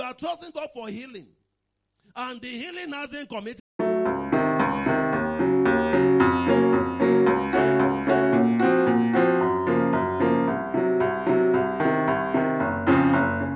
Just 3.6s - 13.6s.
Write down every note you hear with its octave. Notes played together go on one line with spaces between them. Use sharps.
F#3 A3
C#2
C3 D#3
C#2
C3 D#3
D#2
C#3 F#3
D#2
C#3 F#3
F2
C#3 F#3 A#3 C#4
F2
C#3 F#3 A#3 C#4
C#2
C#3 A3 C#4 F#4
C#2
C#3 A3 C#4 F#4
A#2
F3 C4 F#4
A#2
F3 C4 F#4
F#2
C#3 F3 A#3
F#2
C#3 F3 A#3
C2
C3 F#3
C2
C3 F#3
C2
C3 D#3
C2
C3 D#3
F#1
F2 C#3 F3 C4
F#1
C#3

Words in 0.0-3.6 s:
are trusting God for healing, and the healing hasn't come, it